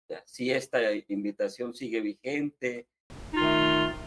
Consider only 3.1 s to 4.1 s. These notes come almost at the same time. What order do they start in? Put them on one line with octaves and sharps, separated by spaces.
D#4 F4 D#3 A3